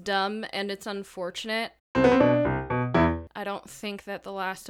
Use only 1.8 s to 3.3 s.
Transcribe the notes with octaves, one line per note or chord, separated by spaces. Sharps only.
C2 C4
B3
C4
B2 D4
C2
B2
E2 E4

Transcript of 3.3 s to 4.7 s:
I don't think that The Last